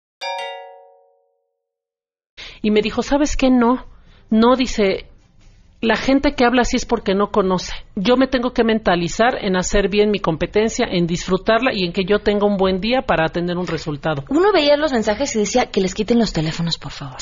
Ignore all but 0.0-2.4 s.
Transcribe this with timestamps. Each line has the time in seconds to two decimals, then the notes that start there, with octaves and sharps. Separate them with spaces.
0.21 C5 C#5 F#5 G5 A#5
0.38 A#4 C#5 F#5 B6 F7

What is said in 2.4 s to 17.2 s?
Y me dijo, ¿sabes qué? No, no, dice, la gente que habla así es porque no conoce. Yo me tengo que mentalizar en hacer bien mi competencia, en disfrutarla y en que yo tenga un buen día para tener un resultado. Uno veía los mensajes y decía que les quiten los teléfonos, por favor.